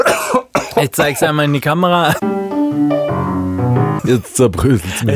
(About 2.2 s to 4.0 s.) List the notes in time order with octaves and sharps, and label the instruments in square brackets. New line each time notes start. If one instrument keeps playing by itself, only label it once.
[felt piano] G3
D4
D3
D5
F#1
F#2
B2
G#1